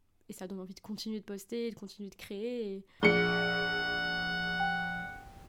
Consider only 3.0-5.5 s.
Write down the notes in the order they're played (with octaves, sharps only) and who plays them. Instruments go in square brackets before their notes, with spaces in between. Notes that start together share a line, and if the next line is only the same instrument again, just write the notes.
[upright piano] A#1 C#7 [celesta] G#4 G7 [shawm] F#5
[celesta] G5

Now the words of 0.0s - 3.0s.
et ça donne envie de continuer de poster de continuer de créer et